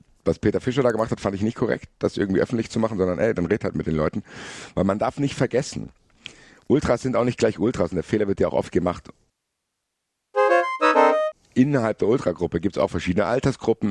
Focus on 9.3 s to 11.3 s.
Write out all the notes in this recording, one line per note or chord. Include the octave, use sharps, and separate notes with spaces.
G#4 C5
F4 C5 C#5
C6
D#4 B4 C#5 D#5 D#6 E6
C4 D4 A4 A#4 C5 D#5
D#5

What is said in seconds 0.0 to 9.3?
was Peter Fischer da gemacht hat, fand ich nicht korrekt, das irgendwie öffentlich zu machen, sondern ey, dann red halt mit den Leuten. Weil man darf nicht vergessen, Ultras sind auch nicht gleich Ultras und der Fehler wird ja auch oft gemacht.